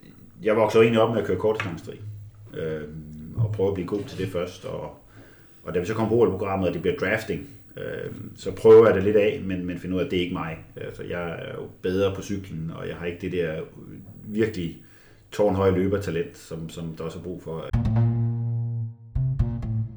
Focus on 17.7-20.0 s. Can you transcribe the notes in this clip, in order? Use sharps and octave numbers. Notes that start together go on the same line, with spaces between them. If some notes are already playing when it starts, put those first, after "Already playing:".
A#2
A2
A#2
C3
A#2
A2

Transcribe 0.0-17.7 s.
jeg voksede egentlig op med at køre kortdistancetri. Øh, og prøve at blive god til det først. Og, og da vi så kom på OL-programmet, og det bliver drafting, øh, så prøver jeg det lidt af, men, men finder ud af, at det er ikke mig. Altså, jeg er jo bedre på cyklen, og jeg har ikke det der virkelig tårnhøje løbertalent, som, som der også er brug for.